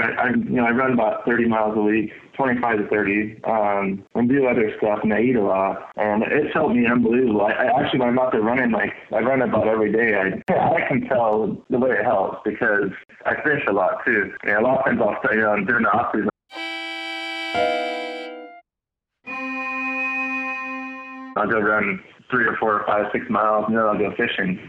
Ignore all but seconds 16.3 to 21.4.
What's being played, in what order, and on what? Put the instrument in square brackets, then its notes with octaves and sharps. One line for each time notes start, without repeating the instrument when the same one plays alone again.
[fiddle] E4 G5
[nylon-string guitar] B3 D#4 D#5 [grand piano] F5
[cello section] C4 [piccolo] D#7